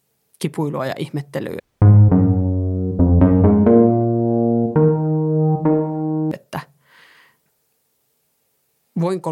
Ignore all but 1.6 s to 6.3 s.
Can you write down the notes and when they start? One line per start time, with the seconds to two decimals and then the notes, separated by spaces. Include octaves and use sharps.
1.82 G#2
2.11 F#2
2.99 F2
3.21 F#2
3.44 G#2
3.66 A#2
4.76 D#3
5.65 D#3